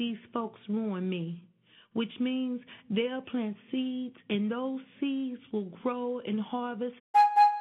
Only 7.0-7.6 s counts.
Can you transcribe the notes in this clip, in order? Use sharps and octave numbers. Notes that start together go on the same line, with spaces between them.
G#5
G#5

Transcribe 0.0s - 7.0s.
these folks ruin me which means they'll plant seeds and those seeds will grow and harvest